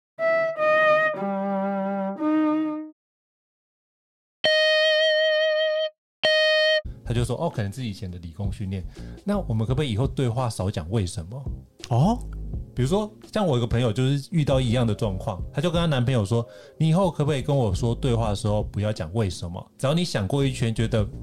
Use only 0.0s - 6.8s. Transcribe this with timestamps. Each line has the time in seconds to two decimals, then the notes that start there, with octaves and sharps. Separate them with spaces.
0.20 E5
0.58 D#5
1.18 G3
2.19 D#4
4.45 D#5
6.25 D#5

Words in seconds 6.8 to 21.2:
他就说：“哦，可能是以前的理工训练。那我们可不可以以后对话少讲为什么？哦，比如说像我一个朋友，就是遇到一样的状况，他就跟她男朋友说：‘你以后可不可以跟我说对话的时候不要讲为什么？只要你想过一圈，觉得